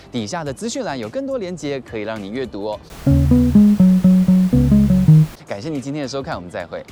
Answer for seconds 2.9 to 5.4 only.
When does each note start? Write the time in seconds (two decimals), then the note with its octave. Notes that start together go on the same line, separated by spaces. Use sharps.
3.06 D#2 C#3 C#4
3.31 B3
3.55 G#3
3.80 F#3
4.04 F#3
4.28 F#3
4.53 C#2 C#3 B3
4.72 G#3
4.90 F#3
5.08 D#3